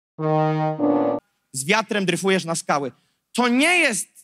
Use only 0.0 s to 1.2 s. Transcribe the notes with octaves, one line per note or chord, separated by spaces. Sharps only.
D#3
A#2 B3 C#4 D4